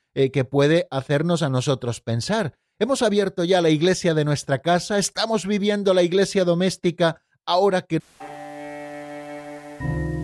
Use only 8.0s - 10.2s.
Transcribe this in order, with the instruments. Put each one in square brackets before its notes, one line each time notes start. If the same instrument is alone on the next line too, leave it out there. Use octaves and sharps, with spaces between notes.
[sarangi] D3 [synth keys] G5
[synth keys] C#2 B5 A#6 [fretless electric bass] C3 D#3 F3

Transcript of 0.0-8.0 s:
eh, que puede hacernos a nosotros pensar. Hemos abierto ya la iglesia de nuestra casa, estamos viviendo la iglesia doméstica ahora que